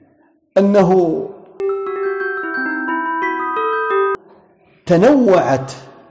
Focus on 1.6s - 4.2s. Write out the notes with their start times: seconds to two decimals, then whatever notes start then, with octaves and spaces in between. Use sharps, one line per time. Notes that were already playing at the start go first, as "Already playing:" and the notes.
Already playing: G4
1.69 E6
1.87 F#4 E6
1.96 G4
2.03 F#4 G6
2.20 F#4 G6
2.37 E6
2.43 E4
2.54 C4 G6
2.66 D#4
2.71 E6
2.88 E4 B5
3.06 B5
3.22 F#4 B6
3.40 D#6
3.57 A4 D#6
3.73 G6
3.90 G4 D#6